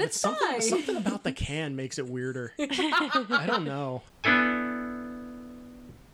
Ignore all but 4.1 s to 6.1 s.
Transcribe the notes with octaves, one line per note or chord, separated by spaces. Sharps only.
B3 D4 E4 A4 G#5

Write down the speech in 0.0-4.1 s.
but it's something fine. something about the can makes it weirder. I don't know.